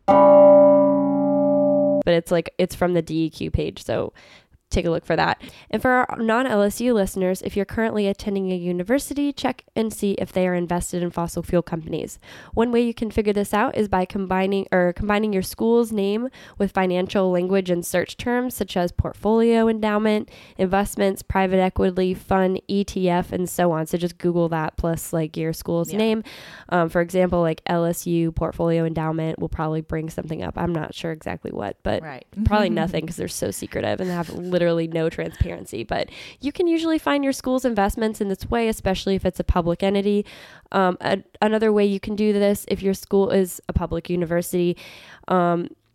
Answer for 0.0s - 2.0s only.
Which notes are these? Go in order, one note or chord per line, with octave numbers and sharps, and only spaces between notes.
C#3 G3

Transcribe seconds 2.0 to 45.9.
But it's like it's from the DEQ page, so take a look for that. And for our non LSU listeners, if you're currently attending a university, check and see if they are invested in fossil fuel companies. One way you can figure this out is by combining or combining your school's name with financial language and search terms such as portfolio endowment, investments, private equity fund, ETF, and so on. So just Google that plus like your school's Yeah. name. Um, for example, like LSU portfolio endowment will probably bring something up. I'm not sure exactly what, but right probably nothing because they're so secretive and have literally no transparency. But you can usually find your school's investments in this way, especially if it's a public entity. Um, a, another way you can do this if your school is a public university. Um,